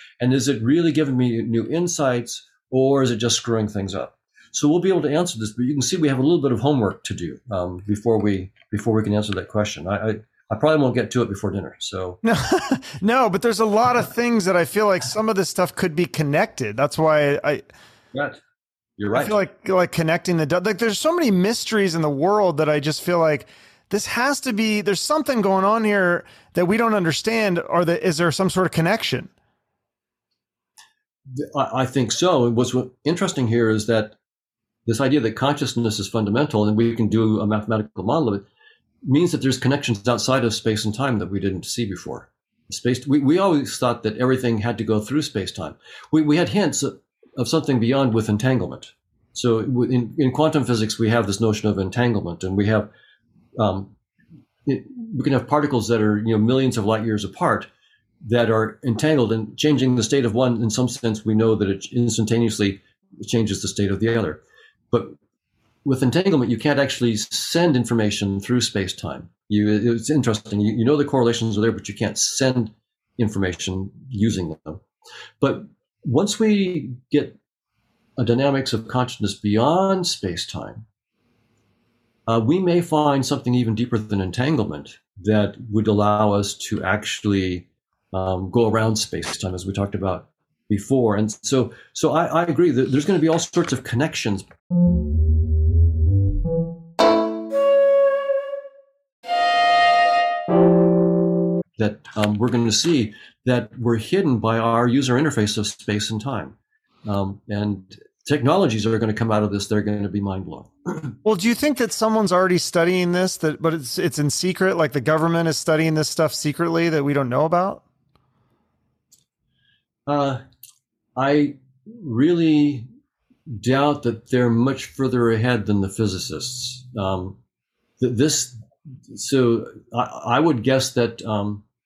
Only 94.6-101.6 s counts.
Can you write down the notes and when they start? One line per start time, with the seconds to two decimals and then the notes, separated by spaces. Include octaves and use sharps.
94.70 F3
94.86 D2
95.12 D#2
95.28 D#2
95.42 D#2
95.68 E2
95.93 D#2
96.06 G2
96.27 D#1
96.44 E3
96.99 A3 E4
97.52 C#5
99.27 D#5 F5
100.48 F3 E4 G4 C5 D5